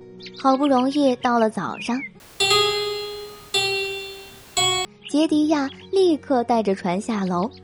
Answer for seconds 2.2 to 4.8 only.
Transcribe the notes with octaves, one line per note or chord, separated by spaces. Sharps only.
G4
G#4
G4
F#4